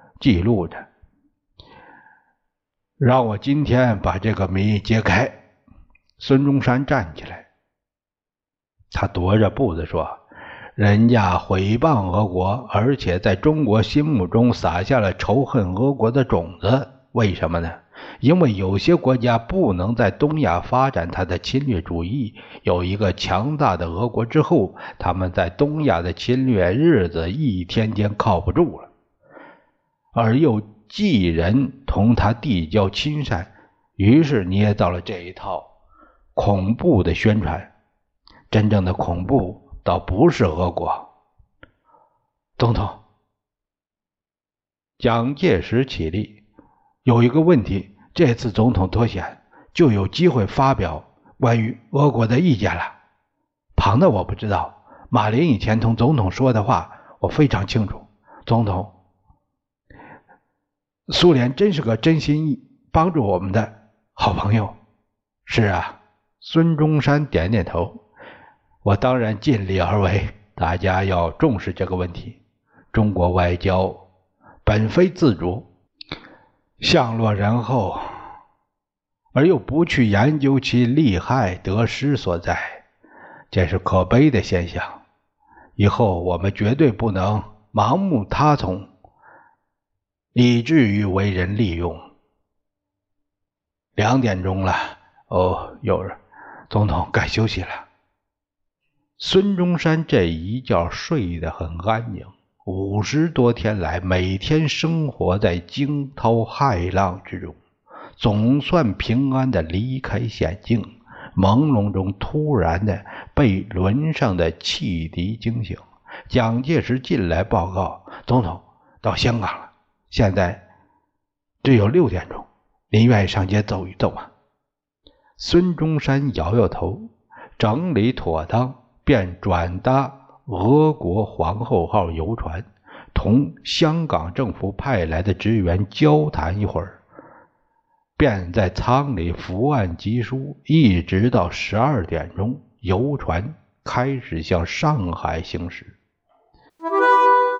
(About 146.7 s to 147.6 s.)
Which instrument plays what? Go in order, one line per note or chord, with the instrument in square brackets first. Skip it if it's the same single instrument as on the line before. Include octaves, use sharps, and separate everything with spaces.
[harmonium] E4
G4
B4